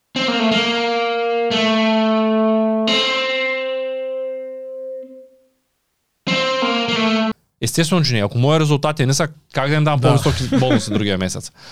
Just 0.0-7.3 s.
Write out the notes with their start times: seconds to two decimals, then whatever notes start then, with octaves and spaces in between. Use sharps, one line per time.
0.16 C4
0.28 A#3
0.39 A3
0.51 A#3
1.51 A3
2.87 C4
6.28 C4
6.62 A#3
6.88 A#3
6.96 A3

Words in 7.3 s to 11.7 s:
естествено, че не. Ако моят резултат е нисък, как да им дам Да. по-високи бонуси другия месец?